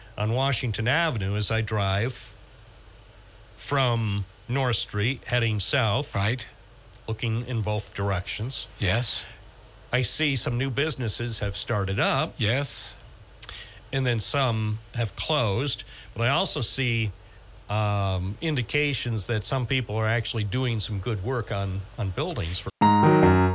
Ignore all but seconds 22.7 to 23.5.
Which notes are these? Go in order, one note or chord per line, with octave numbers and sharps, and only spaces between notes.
G#2 A#5
D#3 F#3
F#2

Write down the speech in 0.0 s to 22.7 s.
on Washington Avenue as I drive from North Street heading south, Right. looking in both directions, Yes. I see some new businesses have started up Yes. and then some have closed. But I also see um, indications that some people are actually doing some good work on, on buildings for